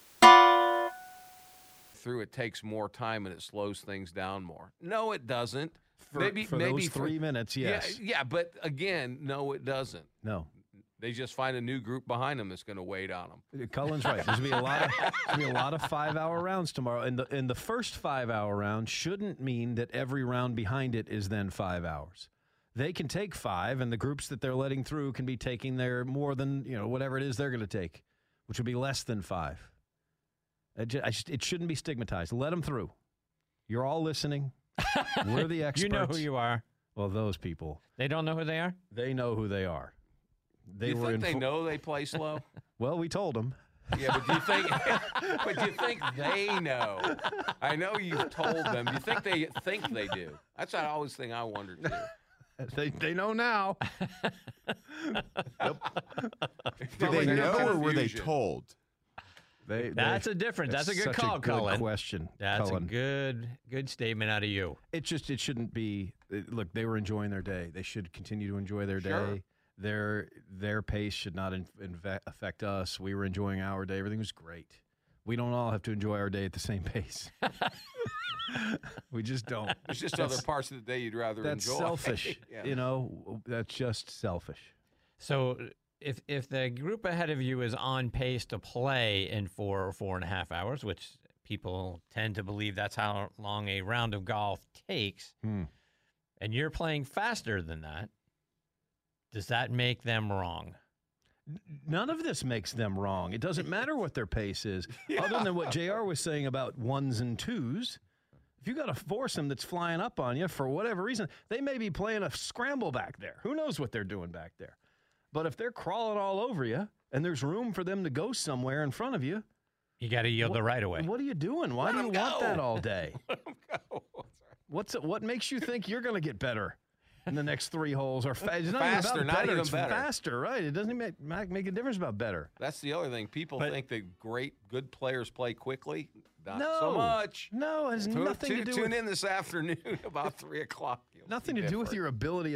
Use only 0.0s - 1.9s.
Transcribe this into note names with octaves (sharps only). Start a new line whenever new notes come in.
F4 B4 D5 F#5